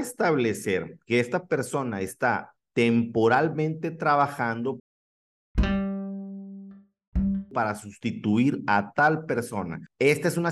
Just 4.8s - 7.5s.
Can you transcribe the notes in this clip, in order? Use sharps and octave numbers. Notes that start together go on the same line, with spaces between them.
G#3
G3
G3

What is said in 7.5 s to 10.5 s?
para sustituir a tal persona. Esta es una